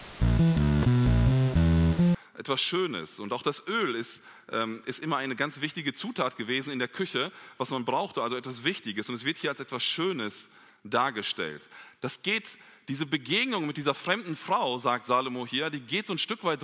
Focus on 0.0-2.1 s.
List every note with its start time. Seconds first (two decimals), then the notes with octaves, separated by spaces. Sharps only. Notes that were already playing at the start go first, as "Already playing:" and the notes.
0.21 A#1
0.39 E3
0.56 D2
0.86 B2
1.06 A#1
1.27 C3
1.55 E2
1.99 F3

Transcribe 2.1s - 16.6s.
etwas Schönes. Und auch das Öl ist, ähm, ist immer eine ganz wichtige Zutat gewesen in der Küche, was man brauchte, also etwas Wichtiges. Und es wird hier als etwas Schönes dargestellt. Das geht diese Begegnung mit dieser fremden Frau, sagt Salomo hier, die geht so ein Stück weit